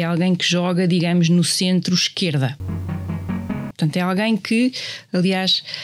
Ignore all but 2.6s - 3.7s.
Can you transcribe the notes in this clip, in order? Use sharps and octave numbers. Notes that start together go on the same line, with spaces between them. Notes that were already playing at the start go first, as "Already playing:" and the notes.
Already playing: F#2 C#3
E3 G#3
D#3 F#3
E3 G#3
F#3 A#3
C#3 G#3 B3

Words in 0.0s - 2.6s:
é alguém que joga, digamos, no centro-esquerda.